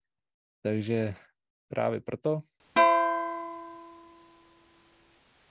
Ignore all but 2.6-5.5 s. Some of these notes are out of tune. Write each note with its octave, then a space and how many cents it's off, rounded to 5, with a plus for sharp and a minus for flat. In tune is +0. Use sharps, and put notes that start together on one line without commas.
E4 +35 C5 +0